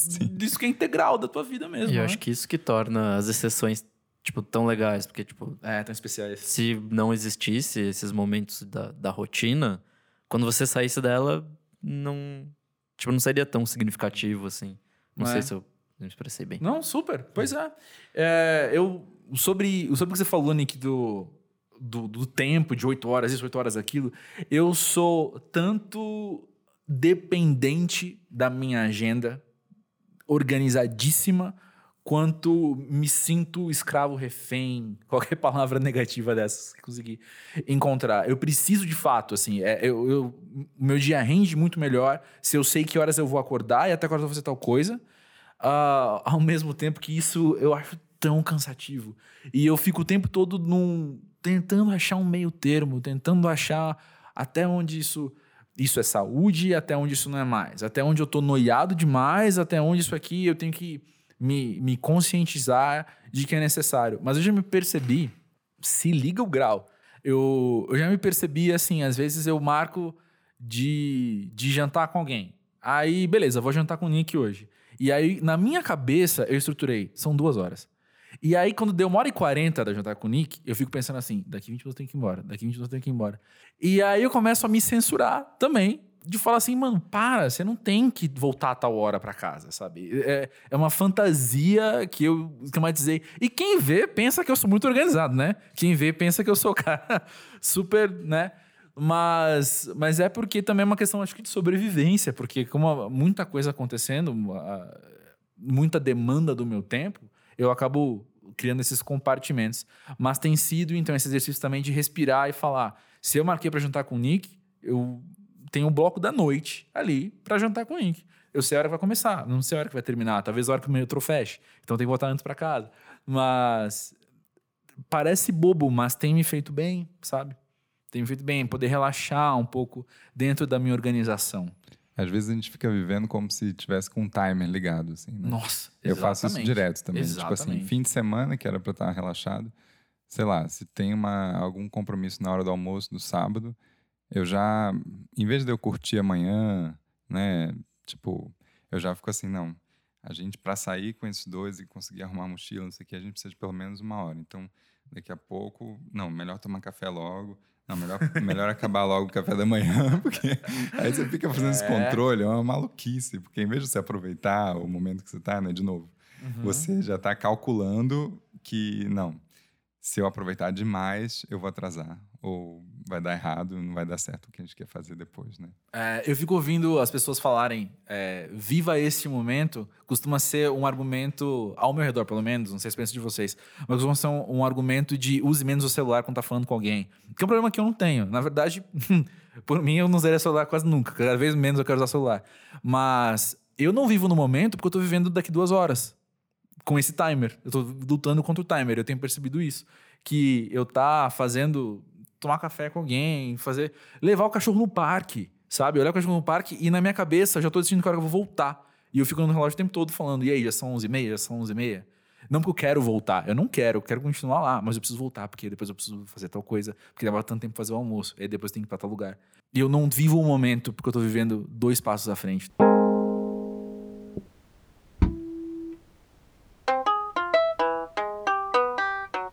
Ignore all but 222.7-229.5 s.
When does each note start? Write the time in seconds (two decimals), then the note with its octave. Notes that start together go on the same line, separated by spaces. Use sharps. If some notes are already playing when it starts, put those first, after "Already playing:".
222.80 G#3 C4 A#4 G#5
225.22 E4
226.88 C4
227.06 G#4
227.36 F4
227.54 E5
227.79 E3
228.17 G#3
228.47 G4
228.74 B3
228.98 G4
229.34 F#3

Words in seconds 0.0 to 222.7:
disso que é integral da tua vida mesmo. E eu né? acho que isso que torna as exceções tipo, tão legais, porque, tipo... É, tão especiais. Se não existisse esses momentos da, da rotina, quando você saísse dela, não... Tipo, não seria tão significativo, assim. Não, não sei é. se eu me expressei bem. Não, super. Pois é. é eu... Sobre, sobre o que você falou, Nick, do... Do, do tempo, de oito horas, isso, oito horas, aquilo. Eu sou tanto dependente da minha agenda organizadíssima quanto me sinto escravo refém, qualquer palavra negativa dessas que conseguir encontrar. Eu preciso de fato, assim, é, eu, eu, meu dia rende muito melhor se eu sei que horas eu vou acordar e até quando eu vou fazer tal coisa, uh, ao mesmo tempo que isso eu acho tão cansativo. E eu fico o tempo todo num, tentando achar um meio termo, tentando achar até onde isso isso é saúde e até onde isso não é mais. Até onde eu tô noiado demais, até onde isso aqui eu tenho que me, me conscientizar de que é necessário. Mas eu já me percebi, se liga o grau. Eu, eu já me percebi assim, às vezes eu marco de, de jantar com alguém. Aí, beleza, vou jantar com o Nick hoje. E aí, na minha cabeça, eu estruturei, são duas horas. E aí, quando deu uma hora e quarenta da jantar com o Nick, eu fico pensando assim: daqui 20 minutos tenho que ir embora, daqui 20 minutos tenho que ir embora. E aí eu começo a me censurar também, de falar assim, mano, para, você não tem que voltar a tal hora para casa, sabe? É, é uma fantasia que eu esquematizei. E quem vê pensa que eu sou muito organizado, né? Quem vê pensa que eu sou cara super, né? Mas, mas é porque também é uma questão, acho que, de sobrevivência, porque como muita coisa acontecendo, muita demanda do meu tempo, eu acabo criando esses compartimentos. Mas tem sido, então, esse exercício também de respirar e falar. Se eu marquei para jantar com o Nick, eu tenho um bloco da noite ali para jantar com o Nick. Eu sei a hora que vai começar, não sei a hora que vai terminar. Talvez a hora que o metrô feche. Então tem que voltar antes para casa. Mas parece bobo, mas tem me feito bem, sabe? Tem me feito bem poder relaxar um pouco dentro da minha organização. Às vezes a gente fica vivendo como se tivesse com um timer ligado, assim. Né? Nossa, Eu faço isso direto também. Exatamente. Tipo assim, fim de semana, que era pra estar relaxado. Sei lá, se tem uma, algum compromisso na hora do almoço, do sábado, eu já, em vez de eu curtir amanhã, né? Tipo, eu já fico assim, não. A gente, para sair com esses dois e conseguir arrumar a mochila, não sei o que, a gente precisa de pelo menos uma hora. Então, daqui a pouco, não, melhor tomar café logo. Não, melhor, melhor acabar logo o café da manhã, porque aí você fica fazendo é. esse controle, é uma maluquice, porque em vez de você aproveitar o momento que você está, né, de novo, uhum. você já está calculando que, não, se eu aproveitar demais, eu vou atrasar. Ou vai dar errado, não vai dar certo o que a gente quer fazer depois, né? É, eu fico ouvindo as pessoas falarem é, viva este momento, costuma ser um argumento, ao meu redor pelo menos, não sei se penso de vocês, mas costuma ser um, um, argumento de use menos o celular quando tá falando com alguém. Que é um problema que eu não tenho. Na verdade, por mim eu não usaria celular quase nunca. Cada vez menos eu quero usar celular. Mas eu não vivo no momento porque eu tô vivendo daqui duas horas com esse timer. Eu tô lutando contra o timer, eu tenho percebido isso. Que eu tá fazendo. Tomar café com alguém, fazer. levar o cachorro no parque, sabe? Olhar o cachorro no parque e na minha cabeça já tô decidindo que hora eu vou voltar. E eu fico no relógio o tempo todo falando, e aí, já são 11h30, já são 11h30. Não porque eu quero voltar, eu não quero, eu quero continuar lá, mas eu preciso voltar, porque depois eu preciso fazer tal coisa, porque demora tanto tempo fazer o almoço, e depois tem que ir pra tal lugar. E eu não vivo o momento porque eu tô vivendo dois passos à frente o